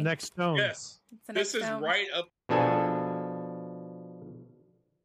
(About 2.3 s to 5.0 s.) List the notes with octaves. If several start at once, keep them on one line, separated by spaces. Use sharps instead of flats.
B2 F3 D4 A4 G#5